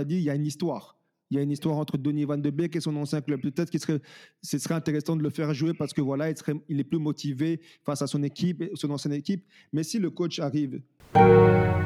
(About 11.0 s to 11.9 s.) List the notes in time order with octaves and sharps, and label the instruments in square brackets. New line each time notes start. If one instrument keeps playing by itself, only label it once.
[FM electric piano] A1 F#2 [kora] D#3 A#4 [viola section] F#3 F#4 [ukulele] G5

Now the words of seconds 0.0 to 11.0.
as dit, il y a une histoire. Il y a une histoire entre Donny Van de Beek et son ancien club. Peut-être qu'il serait, ce serait intéressant de le faire jouer parce que voilà, il, serait, il est plus motivé face à son équipe, son ancienne équipe. Mais si le coach arrive